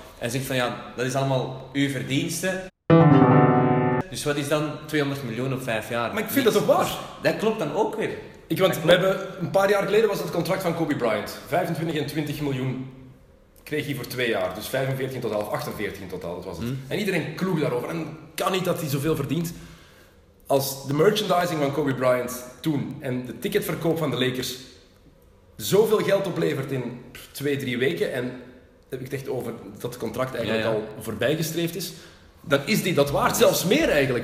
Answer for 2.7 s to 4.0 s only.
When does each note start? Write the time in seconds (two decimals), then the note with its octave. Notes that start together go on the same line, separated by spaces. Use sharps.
2.90 E3
3.00 D3
3.10 C3
3.21 B2
3.31 D3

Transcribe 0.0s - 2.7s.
hij zegt van ja, dat is allemaal uw verdienste.